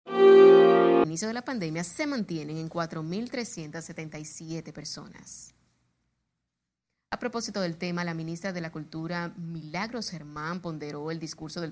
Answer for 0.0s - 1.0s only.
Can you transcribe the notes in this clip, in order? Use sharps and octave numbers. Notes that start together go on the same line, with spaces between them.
F3 A#3 C#4 G4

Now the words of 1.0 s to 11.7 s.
inicio de la pandemia se mantienen en 4.377 personas. A propósito del tema, la ministra de la Cultura, Milagros Germán, ponderó el discurso del